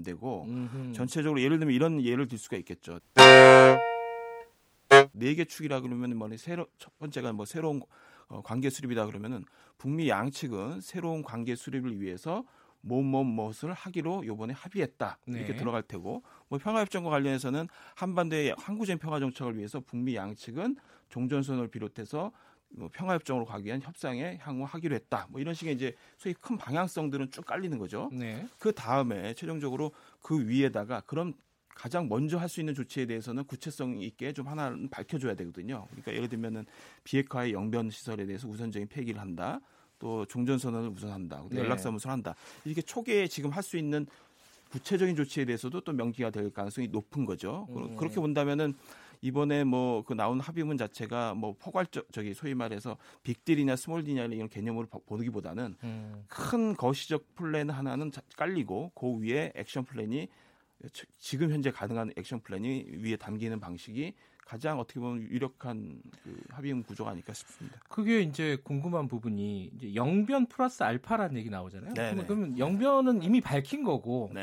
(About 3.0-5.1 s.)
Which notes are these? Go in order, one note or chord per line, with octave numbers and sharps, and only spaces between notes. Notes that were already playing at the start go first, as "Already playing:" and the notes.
C3 A#4 F5 A#5
C#3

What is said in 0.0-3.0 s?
되고 음흠. 전체적으로 예를 들면 이런 예를 들 수가 있겠죠.